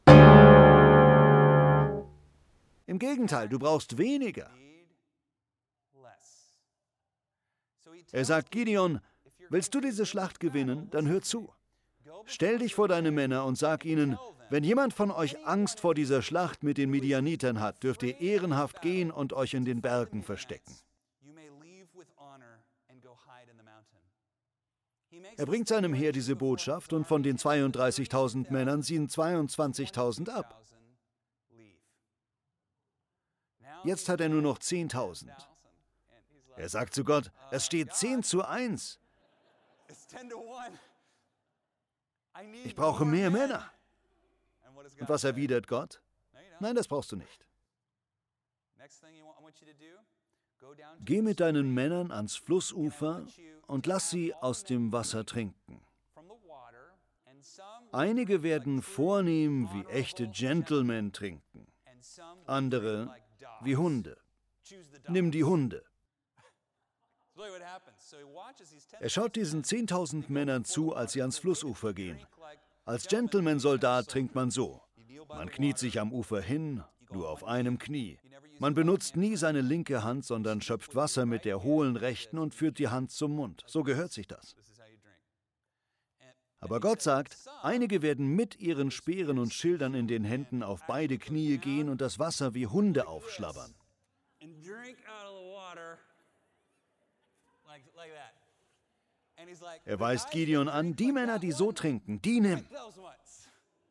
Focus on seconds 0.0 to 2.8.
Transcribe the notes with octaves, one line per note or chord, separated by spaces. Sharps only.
D2 C#3 G3 G#3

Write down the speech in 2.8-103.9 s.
Im Gegenteil, du brauchst weniger. Er sagt Gideon, willst du diese Schlacht gewinnen, dann hör zu. Stell dich vor deine Männer und sag ihnen, wenn jemand von euch Angst vor dieser Schlacht mit den Midianitern hat, dürft ihr ehrenhaft gehen und euch in den Bergen verstecken. Er bringt seinem Heer diese Botschaft und von den 32.000 Männern ziehen 22.000 ab. Jetzt hat er nur noch 10.000. Er sagt zu Gott, es steht 10 zu 1. Ich brauche mehr Männer. Und was erwidert Gott? Nein, das brauchst du nicht. Geh mit deinen Männern ans Flussufer und lass sie aus dem Wasser trinken. Einige werden vornehm wie echte Gentlemen trinken, andere wie Hunde. Nimm die Hunde. Er schaut diesen 10.000 Männern zu, als sie ans Flussufer gehen. Als Gentleman-Soldat trinkt man so. Man kniet sich am Ufer hin, nur auf einem Knie. Man benutzt nie seine linke Hand, sondern schöpft Wasser mit der hohlen rechten und führt die Hand zum Mund. So gehört sich das. Aber Gott sagt, einige werden mit ihren Speeren und Schildern in den Händen auf beide Knie gehen und das Wasser wie Hunde aufschlabbern. Er weist Gideon an, die Männer, die so trinken, die nimm.